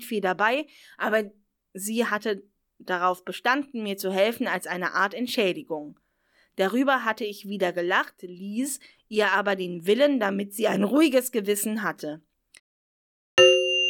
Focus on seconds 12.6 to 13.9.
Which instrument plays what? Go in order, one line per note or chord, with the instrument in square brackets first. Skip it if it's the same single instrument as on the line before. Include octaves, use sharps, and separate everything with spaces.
[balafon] F#4 C5 [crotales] F7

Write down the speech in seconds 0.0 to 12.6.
viel dabei, aber sie hatte darauf bestanden, mir zu helfen als eine Art Entschädigung. Darüber hatte ich wieder gelacht, ließ ihr aber den Willen, damit sie ein ruhiges Gewissen hatte.